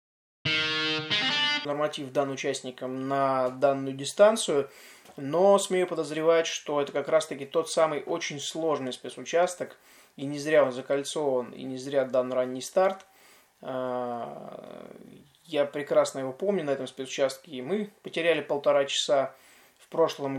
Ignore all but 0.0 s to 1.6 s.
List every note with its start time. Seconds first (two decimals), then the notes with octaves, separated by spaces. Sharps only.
0.46 D#3
1.12 G#3
1.22 C4
1.31 D4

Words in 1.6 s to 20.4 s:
норматив дан участникам на данную дистанцию, но смею подозревать, что это как раз-таки тот самый очень сложный спецучасток, и не зря он закольцован, и не зря дан ранний старт. А, я прекрасно его помню на этом спецучастке, и мы потеряли полтора часа. В прошлом